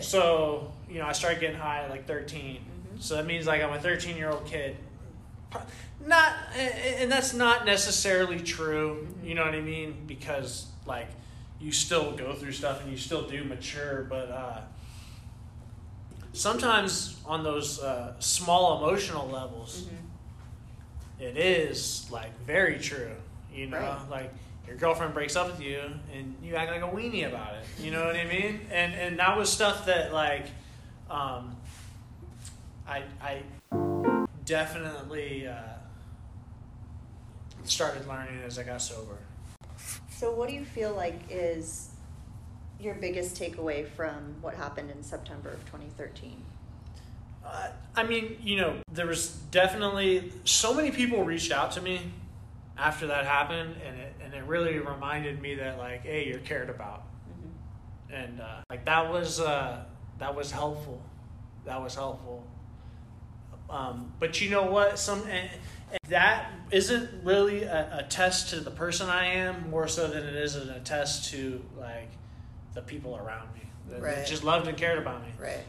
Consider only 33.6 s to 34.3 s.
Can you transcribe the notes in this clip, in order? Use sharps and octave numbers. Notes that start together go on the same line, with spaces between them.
G2 D3 F3
F3 A3 C4 A#4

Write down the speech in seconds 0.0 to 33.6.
so you know i started getting high at like 13 Mhm. so that means like i'm a 13 year old kid not and that's not necessarily true you know what i mean because like you still go through stuff and you still do mature but uh sometimes on those uh, small emotional levels Mm-hmm. it is like very true you know Right. like your girlfriend breaks up with you and you act like a weenie about it you know what i mean and and that was stuff that like um i i